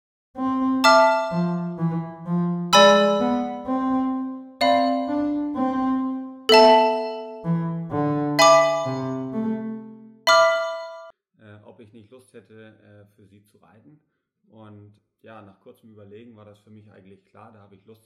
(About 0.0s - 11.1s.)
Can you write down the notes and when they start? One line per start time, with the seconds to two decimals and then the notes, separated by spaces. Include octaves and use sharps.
0.37 C4
0.84 E5 A5 D6 F6
1.31 F3
1.78 E3
2.26 F3
2.73 G#3 D5 G#5 B5 E6
3.20 B3
3.67 C4
4.61 C4 D5 F5 B5
5.09 D4
5.56 C4
6.49 B3 A4 E5 A5
7.44 E3
7.91 D3
8.39 E5 G#5 B5 D6
8.86 C3
9.33 A3
10.27 E5 B5 D6 F6